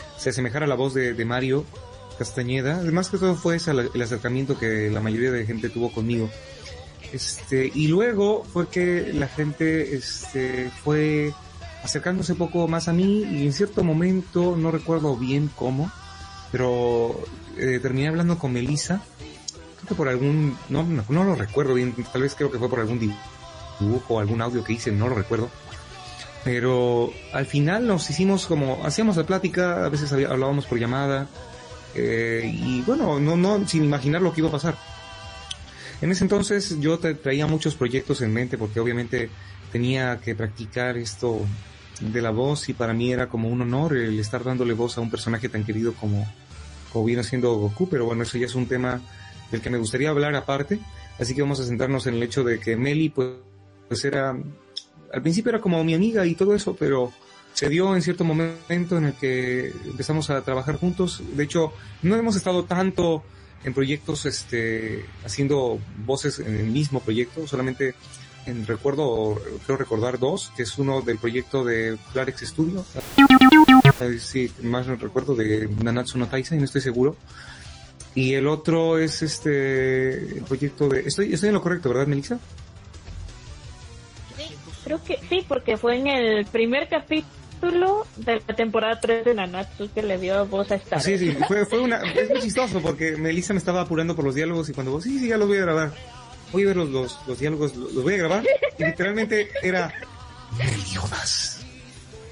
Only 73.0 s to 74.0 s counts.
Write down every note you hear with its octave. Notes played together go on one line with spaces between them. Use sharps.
C#4
C4
C4
D#4
C4
C#3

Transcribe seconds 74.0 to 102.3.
si más no recuerdo, de Nanatsu no Taisai, no estoy seguro. Y el otro es este el proyecto de... Estoy, estoy en lo correcto, ¿verdad, Melissa? Sí, creo que sí, porque fue en el primer capítulo de la temporada 3 de Nanatsu que le dio voz a esta. Sí, sí, fue, fue una... Es muy chistoso porque Melissa me estaba apurando por los diálogos y cuando vos, sí, sí, ya los voy a grabar voy a ver los, los, los diálogos, los, voy a grabar. Y literalmente era Meliodas.